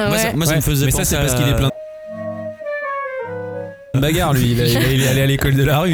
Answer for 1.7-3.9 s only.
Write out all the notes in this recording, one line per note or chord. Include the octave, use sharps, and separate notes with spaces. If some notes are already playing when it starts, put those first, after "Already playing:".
Already playing: D#5
G#2 F3 A3
D5
C#5
C5
A#4
G#2 F3 G#3 B4
C#5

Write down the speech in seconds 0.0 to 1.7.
Ah Moi, ça, moi, ça Ouais, me faisait mais ça c'est parce qu'il est plein